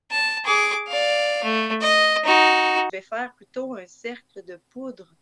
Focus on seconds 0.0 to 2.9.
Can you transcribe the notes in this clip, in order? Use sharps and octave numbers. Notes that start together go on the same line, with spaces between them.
A5
G#4 D6
D5 F5
A3
D#5
D#4 F#4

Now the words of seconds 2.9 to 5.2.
vais faire plutôt un cercle de poudre